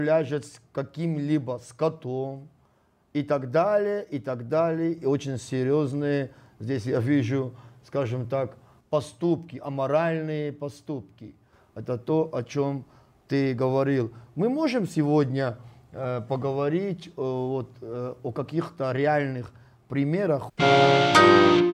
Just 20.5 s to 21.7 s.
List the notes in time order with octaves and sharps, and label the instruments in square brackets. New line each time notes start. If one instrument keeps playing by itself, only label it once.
[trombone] C#3 [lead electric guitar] F3 D4 [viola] F5
[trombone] G2 [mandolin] D#4 G6 [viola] F4